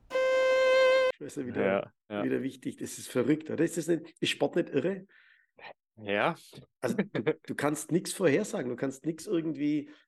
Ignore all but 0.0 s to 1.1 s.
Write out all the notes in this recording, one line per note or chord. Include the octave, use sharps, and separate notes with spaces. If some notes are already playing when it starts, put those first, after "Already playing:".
C5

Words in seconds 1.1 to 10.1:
Ist er wieder, Ja, ja. wieder wichtig. Das ist verrückt, oder? Ist das nicht, ist Sport nicht irre? Ja, Also du, du kannst nichts vorhersagen, du kannst nichts irgendwie